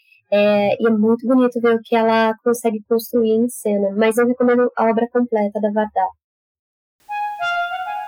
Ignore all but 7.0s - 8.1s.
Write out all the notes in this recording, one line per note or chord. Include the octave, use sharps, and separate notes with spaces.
G#5
F5
F#5
G#5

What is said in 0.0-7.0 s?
É, e é muito bonito ver o que ela consegue construir em cena. Mas eu recomendo a obra completa da Vardar.